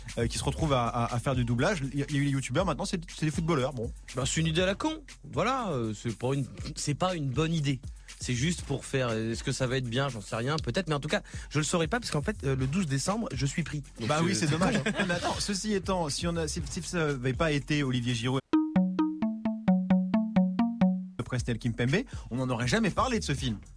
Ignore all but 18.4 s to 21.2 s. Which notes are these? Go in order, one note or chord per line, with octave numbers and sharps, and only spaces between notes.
D#4
F#3
D#4
A3
A3
F#3
F#3
A3
F#3
A#3
F#3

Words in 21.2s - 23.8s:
et Presnel Kimpembe, on n'en aurait jamais parlé de ce film.